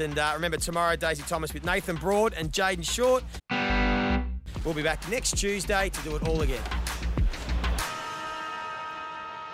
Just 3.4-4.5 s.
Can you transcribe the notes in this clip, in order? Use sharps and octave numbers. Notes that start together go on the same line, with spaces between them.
G3 B3
G1
B1